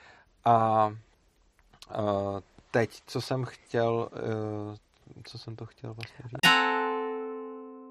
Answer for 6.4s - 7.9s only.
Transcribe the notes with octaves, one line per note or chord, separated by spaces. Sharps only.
C4 A4 F#5 G#5 A#5